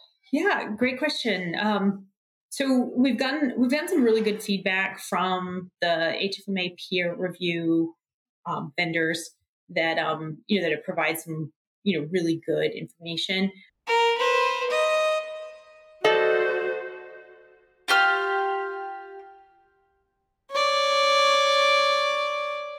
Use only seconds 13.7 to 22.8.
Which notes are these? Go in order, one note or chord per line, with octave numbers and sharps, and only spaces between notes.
A#4
B4 C5
D#5
F#4 A4 C5 D5 D#5
F4 G4 F6
C#5 D5